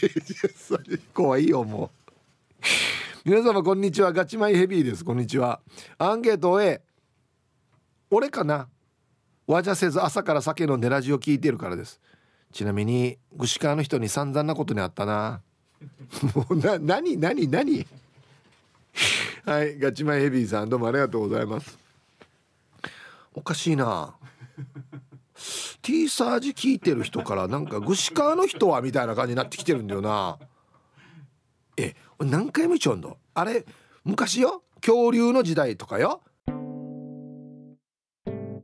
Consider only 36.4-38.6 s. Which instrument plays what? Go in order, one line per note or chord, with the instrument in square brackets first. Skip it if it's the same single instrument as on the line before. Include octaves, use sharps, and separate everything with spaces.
[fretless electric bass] D3 B3 C4
G#2 C3 G3 A3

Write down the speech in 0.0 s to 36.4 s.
怖いよもう。皆様こんにちは。ガチマイヘビーです。こんにちは。アンケート A 俺かな？わじゃせず朝から酒飲んでラジオ聞いてるからです。ちなみに串川の人に散々なことにあったな。もうな何何何？はいガチマイヘビーさんどうもありがとうございます。おかしいな。T サージ聞いてる人からなんか串川の人はみたいな感じになってきてるんだよな。え何回も言っちゃうんだ。あれ昔よ恐竜の時代とかよ